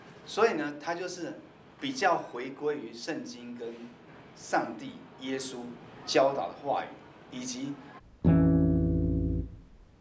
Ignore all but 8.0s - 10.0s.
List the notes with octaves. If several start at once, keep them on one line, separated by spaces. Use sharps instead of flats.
A1 F2 E3 C#4